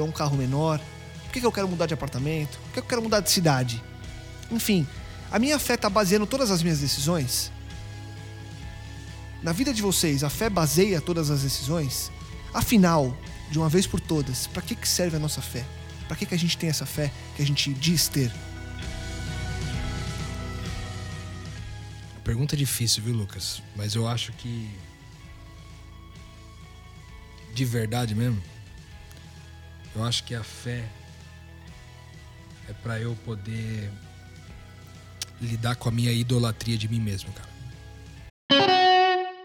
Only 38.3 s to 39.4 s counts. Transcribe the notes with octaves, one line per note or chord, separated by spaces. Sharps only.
C#4
G4
F#4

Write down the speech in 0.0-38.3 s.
Ou um carro menor? Por que, que eu quero mudar de apartamento? Por que eu quero mudar de cidade? Enfim, a minha fé está baseando todas as minhas decisões? Na vida de vocês, a fé baseia todas as decisões? Afinal, de uma vez por todas, para que, que serve a nossa fé? Para que, que a gente tem essa fé que a gente diz ter? Pergunta difícil, viu, Lucas? Mas eu acho que. De verdade mesmo. Eu acho que a fé é pra eu poder lidar com a minha idolatria de mim mesmo, cara.